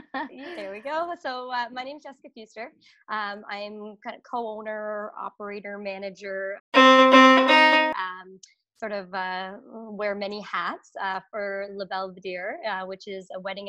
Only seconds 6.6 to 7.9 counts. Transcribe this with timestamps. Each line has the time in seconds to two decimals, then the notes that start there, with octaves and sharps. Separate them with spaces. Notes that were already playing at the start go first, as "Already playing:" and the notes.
6.74 C4
7.12 C4
7.48 D#4